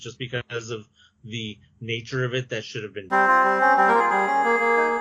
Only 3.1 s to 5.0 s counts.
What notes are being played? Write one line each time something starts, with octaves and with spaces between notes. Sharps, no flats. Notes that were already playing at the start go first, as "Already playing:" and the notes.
G3 C4 C5
F4
G3
C#4
G3 C4 C5
A#3 A#4
F4 G#4
G3 G#4
C#4
A#3
A#3
D#4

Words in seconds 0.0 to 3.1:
just because of the nature of it that should have been